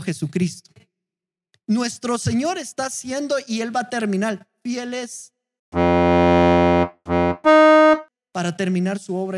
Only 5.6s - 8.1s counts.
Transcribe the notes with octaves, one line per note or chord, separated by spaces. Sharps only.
F2
F2
D#4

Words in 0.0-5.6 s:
Jesucristo. Nuestro Señor está haciendo y Él va a terminar. Fieles